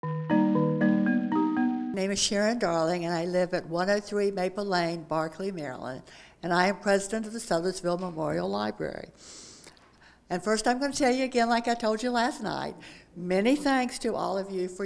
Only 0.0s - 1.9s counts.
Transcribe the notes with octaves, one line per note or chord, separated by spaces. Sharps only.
D#3
G3 A#3 D#4
D#3
G3 A#3 D#4
B3
D#4 G4
B3